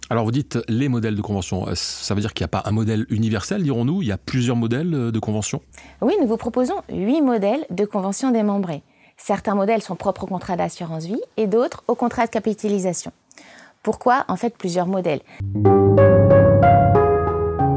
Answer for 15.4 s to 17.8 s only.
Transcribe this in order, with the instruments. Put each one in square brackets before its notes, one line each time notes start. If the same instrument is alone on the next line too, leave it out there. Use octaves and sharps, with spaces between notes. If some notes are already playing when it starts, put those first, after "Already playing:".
Already playing: [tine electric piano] G2
G#2
[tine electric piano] G2 [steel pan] G4
[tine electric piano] G#1 G#2
[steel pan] C#5
[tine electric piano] F2 F3
C#3
[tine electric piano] E2 E3 [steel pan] C#5
[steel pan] F5
G#4
G#4
[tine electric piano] C#3 [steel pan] G5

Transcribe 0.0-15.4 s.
Alors vous dites les modèles de convention, euh, ça veut dire qu'il n'y a pas un modèle universel, dirons-nous, il y a plusieurs modèles euh, de convention Oui, nous vous proposons huit modèles de convention démembrés. Certains modèles sont propres au contrat d'assurance vie et d'autres au contrat de capitalisation. Pourquoi en fait plusieurs modèles?